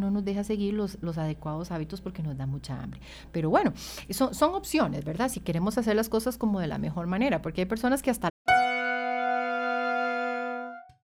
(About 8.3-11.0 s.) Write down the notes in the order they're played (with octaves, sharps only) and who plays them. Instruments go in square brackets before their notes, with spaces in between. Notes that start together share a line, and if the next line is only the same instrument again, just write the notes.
[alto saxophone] B3 [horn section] F5 [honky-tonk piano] F#5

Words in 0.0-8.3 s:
no nos deja seguir los, los adecuados hábitos porque nos da mucha hambre. Pero bueno, son, son opciones, ¿verdad? Si queremos hacer las cosas como de la mejor manera, porque hay personas que hasta